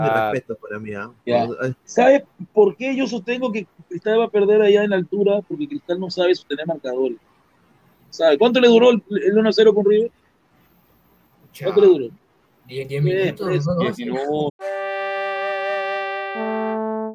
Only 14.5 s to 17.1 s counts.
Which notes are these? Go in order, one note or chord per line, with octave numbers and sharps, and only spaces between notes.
G4 D5
A3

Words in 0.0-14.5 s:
mi Ah. respeto para mí. ¿ah? Ya. Eh, ¿Sabe por qué yo sostengo que Cristal va a perder allá en la altura? Porque Cristal no sabe sostener marcadores. ¿Sabe? ¿Cuánto le duró el, el 1-0 con River? ¿Cuánto le duró? 10 10 Bien, minutos. pues, no, no, no,